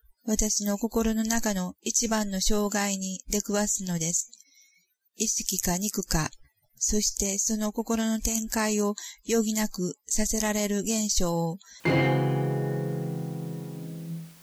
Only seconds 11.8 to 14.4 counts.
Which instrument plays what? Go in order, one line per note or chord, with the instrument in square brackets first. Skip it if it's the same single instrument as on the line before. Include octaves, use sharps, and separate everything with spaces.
[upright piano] C#3 F#4 C7 [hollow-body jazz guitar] E3 G#3 C4